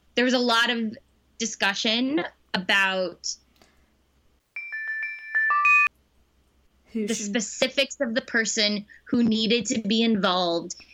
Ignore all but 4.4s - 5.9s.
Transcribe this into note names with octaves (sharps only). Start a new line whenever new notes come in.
D7
A6
A6
D7
D7
A6
D6
D#7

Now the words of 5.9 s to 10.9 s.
who the should... specifics of the person who needed to be involved